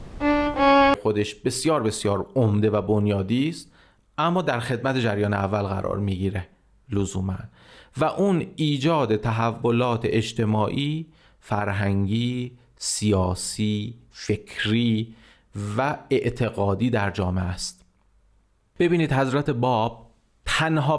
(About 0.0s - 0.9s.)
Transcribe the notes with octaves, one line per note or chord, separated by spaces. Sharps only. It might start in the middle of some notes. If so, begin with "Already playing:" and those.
D4
C#4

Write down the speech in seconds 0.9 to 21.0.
خودش بسیار بسیار عمده و بنیادی است اما در خدمت جریان اول قرار می‌گیره لزوما. و اون ایجاد تحولات اجتماعی فرهنگی سیاسی فکری و اعتقادی در جامعه است. ببینید حضرت باب تنها